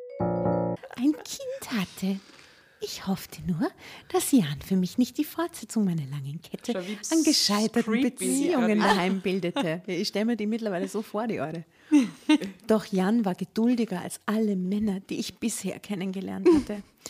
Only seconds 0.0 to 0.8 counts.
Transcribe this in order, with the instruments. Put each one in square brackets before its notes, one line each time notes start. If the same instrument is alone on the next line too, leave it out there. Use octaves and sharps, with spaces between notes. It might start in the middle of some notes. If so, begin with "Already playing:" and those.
Already playing: [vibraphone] B4
C#5
[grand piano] A#1 [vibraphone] C5
[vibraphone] C#5
[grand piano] A#1
[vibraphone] C5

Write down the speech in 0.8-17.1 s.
ein Kind hatte. Ich hoffte nur, dass Jan für mich nicht die Fortsetzung meiner langen Kette an gescheiterten Beziehungen daheim bildete. Ich stelle mir die mittlerweile so vor, die Orde. Doch Jan war geduldiger als alle Männer, die ich bisher kennengelernt hatte.